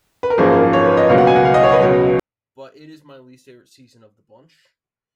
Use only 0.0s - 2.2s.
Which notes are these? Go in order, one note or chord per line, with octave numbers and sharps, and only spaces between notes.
B4
A#4
G#1 F#2 F3 A#3 G#4
A#4
C#5
B4
D#5
C#2 B2 F#3 A#3 F5
F#5
G#5
F#5
F5
D#5
C#5
B4
C#2 B2 F#3